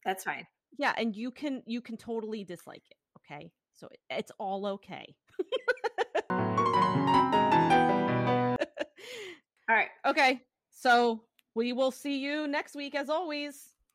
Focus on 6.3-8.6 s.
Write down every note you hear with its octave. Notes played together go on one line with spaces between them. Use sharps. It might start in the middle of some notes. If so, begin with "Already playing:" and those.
Already playing: F#3 B3 C6
A2
A#3 C#6
C6
F#3 B5
C6
C#3
A#5
C4 B5
G#3 A#5
E3 A5
B3 G5
G3
B2
B3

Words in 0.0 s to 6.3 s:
That's fine. Yeah, and you can you can totally dislike it. Okay, so it's all okay.